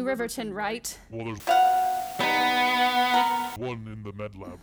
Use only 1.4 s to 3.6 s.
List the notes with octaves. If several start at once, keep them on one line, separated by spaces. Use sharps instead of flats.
B2 F5 F#5
G3 B3 D#4
A#4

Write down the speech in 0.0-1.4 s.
Riverton, right? Well, there's